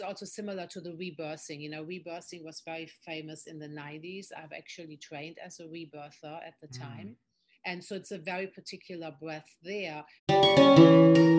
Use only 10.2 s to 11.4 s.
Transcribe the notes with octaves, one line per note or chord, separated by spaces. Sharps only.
G3
C#6
C#4
E3
A#4